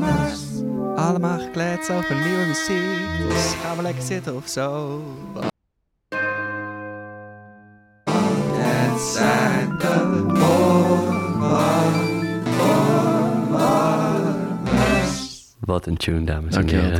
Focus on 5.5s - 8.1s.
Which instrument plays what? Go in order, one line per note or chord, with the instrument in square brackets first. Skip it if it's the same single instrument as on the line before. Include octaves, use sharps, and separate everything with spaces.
[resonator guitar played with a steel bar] G#2 C5 [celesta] G6 D#7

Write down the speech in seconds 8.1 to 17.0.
Het zijn de Wat een tune, dames en Dankjewel, heren.